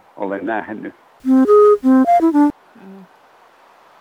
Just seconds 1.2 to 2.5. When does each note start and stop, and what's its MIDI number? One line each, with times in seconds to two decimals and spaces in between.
1.25 1.44 60
1.47 1.73 68
1.83 2.05 60
2.06 2.19 77
2.21 2.32 64
2.33 2.44 62